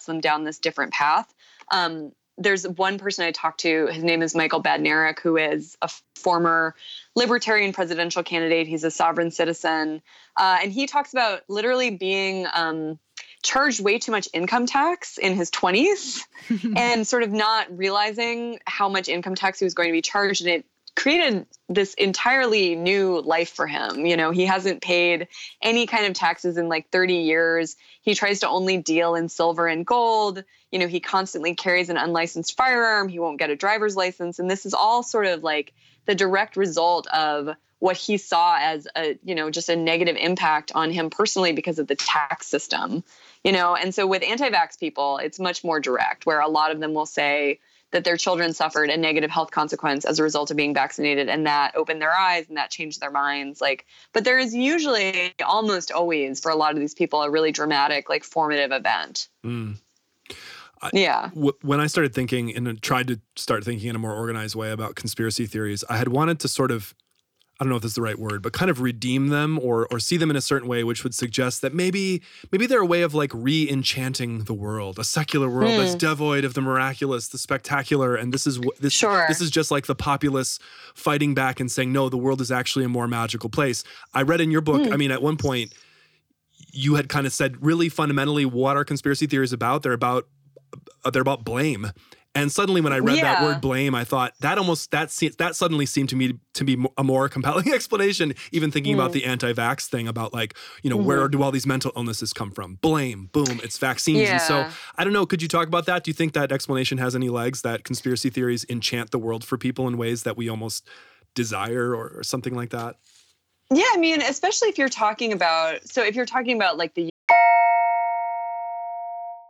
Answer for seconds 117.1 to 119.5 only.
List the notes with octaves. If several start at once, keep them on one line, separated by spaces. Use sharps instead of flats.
F5 A#5 C#7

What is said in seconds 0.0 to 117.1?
them down this different path. Um, there's one person I talked to, his name is Michael Badnarik, who is a former libertarian presidential candidate. He's a sovereign citizen. Uh, and he talks about literally being um, charged way too much income tax in his 20s and sort of not realizing how much income tax he was going to be charged. And it created this entirely new life for him. You know, he hasn't paid any kind of taxes in like 30 years. He tries to only deal in silver and gold. You know, he constantly carries an unlicensed firearm. He won't get a driver's license. And this is all sort of like the direct result of what he saw as a you know just a negative impact on him personally because of the tax system you know and so with anti-vax people it's much more direct where a lot of them will say that their children suffered a negative health consequence as a result of being vaccinated and that opened their eyes and that changed their minds like but there is usually almost always for a lot of these people a really dramatic like formative event Mm. I- yeah W- when I started thinking and tried to start thinking in a more organized way about conspiracy theories, I had wanted to sort of, I don't know if this is the right word, but kind of redeem them or or see them in a certain way, which would suggest that maybe maybe they're a way of like re-enchanting the world, a secular world that's hmm. devoid of the miraculous, the spectacular, and this is this Sure. this is just like the populace fighting back and saying no, the world is actually a more magical place. I read in your book, hmm. I mean, at one point you had kind of said really fundamentally what are conspiracy theories about? They're about Uh, they're about blame. And suddenly, when I read that word "blame," I thought that almost that se- that suddenly seemed to me to be a more compelling explanation. Even thinking about the mm. anti-vax thing, about like you know where mm-hmm. do all these mental illnesses come from? Blame, boom, it's vaccines. And so I don't know. Could you talk about that? Do you think that explanation has any legs? That conspiracy theories enchant the world for people in ways that we almost desire, or, or something like that? Yeah, I mean, especially if you're talking about so if you're talking about like the